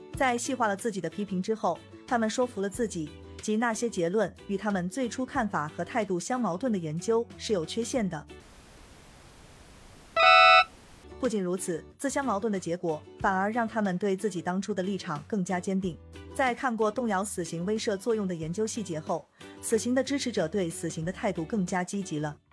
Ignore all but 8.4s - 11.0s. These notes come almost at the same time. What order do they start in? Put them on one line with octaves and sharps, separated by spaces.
E5 D#6 F#5 E6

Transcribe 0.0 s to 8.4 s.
在细化了自己的批评之后，他们说服了自己，即那些结论与他们最初看法和态度相矛盾的研究是有缺陷的。